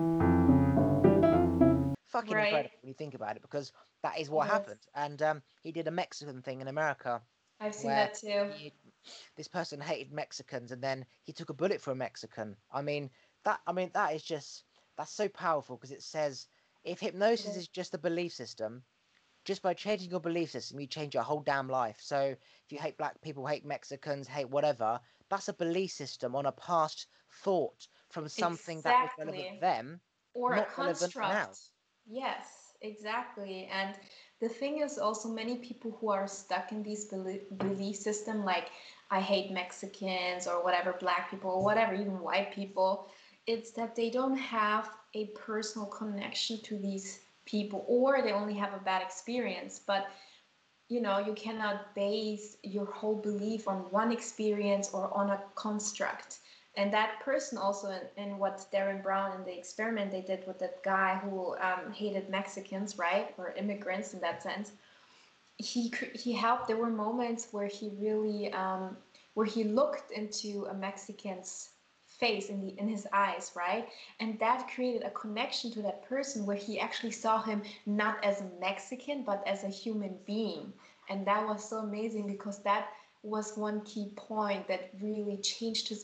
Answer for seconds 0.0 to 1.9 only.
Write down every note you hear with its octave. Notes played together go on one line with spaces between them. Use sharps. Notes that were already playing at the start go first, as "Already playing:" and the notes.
Already playing: E3
F2
C#3
G1
E3 G3 G4
E4
F2 F4
C#3 E4